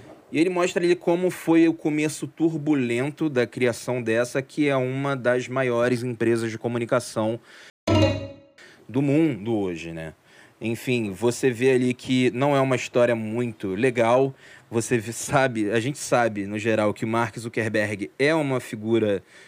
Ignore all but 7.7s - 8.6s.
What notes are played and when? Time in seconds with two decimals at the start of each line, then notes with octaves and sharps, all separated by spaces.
7.88 G2 E4
7.95 D#4
8.02 C#4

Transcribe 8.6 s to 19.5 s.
do mundo hoje, né? Enfim, você vê ali que não é uma história muito legal. Você sabe, a gente sabe, no geral, que Mark Zuckerberg é uma figura